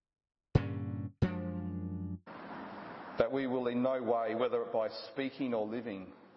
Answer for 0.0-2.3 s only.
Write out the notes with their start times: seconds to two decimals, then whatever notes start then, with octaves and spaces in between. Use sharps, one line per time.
0.55 G2 A#2 D3 C#4
1.22 F#2 F3 G#3 D4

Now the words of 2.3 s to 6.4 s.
That we will in no way, whether by speaking or living,